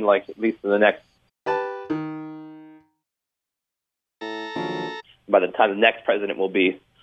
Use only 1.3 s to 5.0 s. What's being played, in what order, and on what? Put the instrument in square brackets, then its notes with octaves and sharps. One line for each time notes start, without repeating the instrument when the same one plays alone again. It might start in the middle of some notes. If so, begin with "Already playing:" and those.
[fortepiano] G4 B4 A5
D#3
[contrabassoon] A2 [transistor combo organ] A4 A#5
[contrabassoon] A#1 [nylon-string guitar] D#3 F3 F#3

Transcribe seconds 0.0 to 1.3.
Like at least in the next